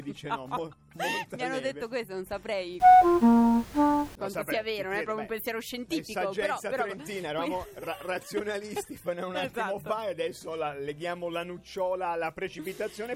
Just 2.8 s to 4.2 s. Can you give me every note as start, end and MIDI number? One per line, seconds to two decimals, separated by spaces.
2.81 3.02 78
3.02 3.16 65
3.21 3.57 58
3.74 4.00 62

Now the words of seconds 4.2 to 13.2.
quanto saprei, sia vero, non è beh, proprio un pensiero scientifico. Però, saggezza però- trentina, eravamo ra- razionalisti fino a un attimo Esatto. fa e adesso la- leghiamo la nucciola alla precipitazione,